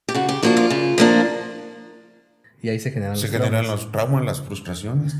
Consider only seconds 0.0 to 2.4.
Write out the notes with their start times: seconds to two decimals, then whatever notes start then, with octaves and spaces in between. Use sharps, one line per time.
0.09 G4
0.14 C#3 F#4
0.29 G4
0.43 F3 A#3 D4 F#4
0.57 F4
0.70 C#3
0.98 F3 A#3 D4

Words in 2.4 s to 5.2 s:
Y ahí se generan Se los generan traumas. los traumas, las frustraciones.